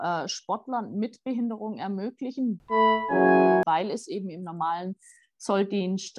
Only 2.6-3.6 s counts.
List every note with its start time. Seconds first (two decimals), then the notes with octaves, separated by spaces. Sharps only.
2.71 A3 B5
3.10 A#2 C#3 E3 F#3 G#5